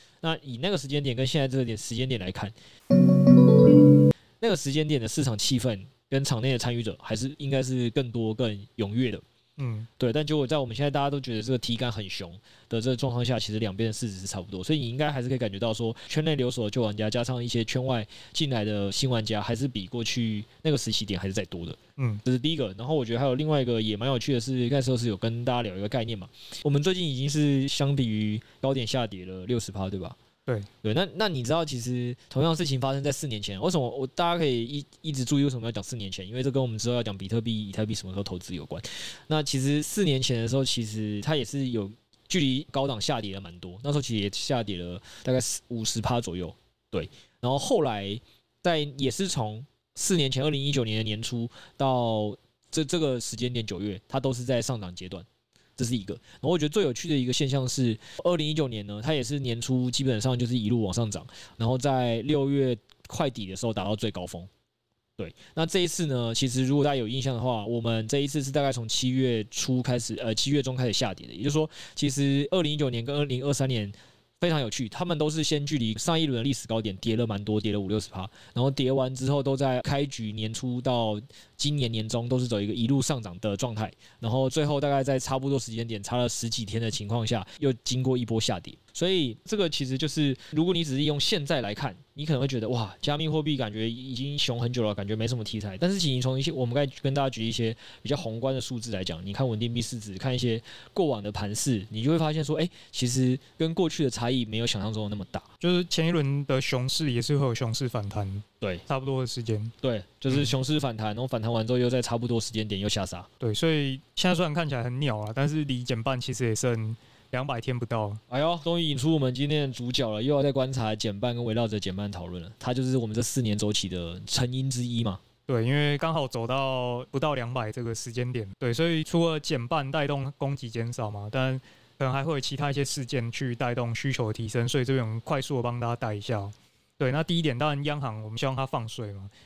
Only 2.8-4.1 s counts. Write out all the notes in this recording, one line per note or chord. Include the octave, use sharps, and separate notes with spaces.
C#3 F#3 B3 C#5
C#5
C#3 F#3 B3 C#5
B4
A4
B4
C#3 G#3 D4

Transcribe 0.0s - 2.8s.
那以那个时间点跟现在这个点时间点来看，